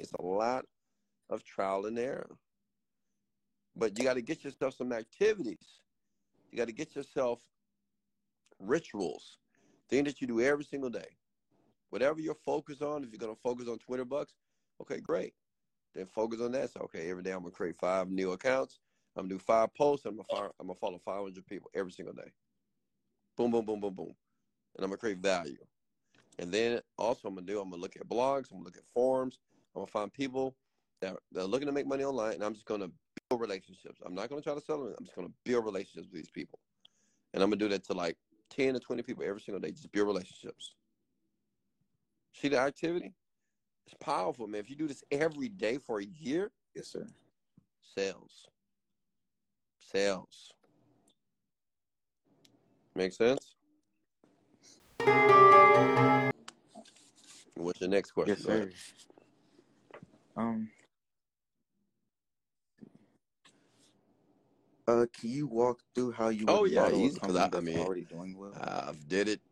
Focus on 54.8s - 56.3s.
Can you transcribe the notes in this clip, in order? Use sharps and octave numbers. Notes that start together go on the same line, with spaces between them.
A#4
C3 G#4
G3 G4
G3 G#4
C3 A#4
C3 G#4